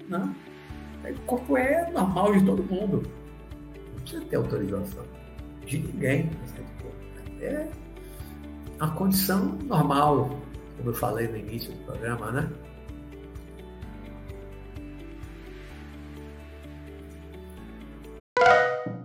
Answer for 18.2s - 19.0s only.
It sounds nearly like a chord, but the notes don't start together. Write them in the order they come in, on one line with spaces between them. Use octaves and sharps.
B4 F5 F#5 D#5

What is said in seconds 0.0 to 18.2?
Não. O corpo é normal de todo mundo. Não precisa ter autorização de ninguém É a condição normal, como eu falei no início do programa, né?